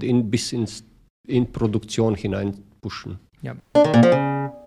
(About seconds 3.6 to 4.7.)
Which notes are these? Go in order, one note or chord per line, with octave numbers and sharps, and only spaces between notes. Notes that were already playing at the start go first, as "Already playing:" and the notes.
D4
D#3
A#2
F3
C#3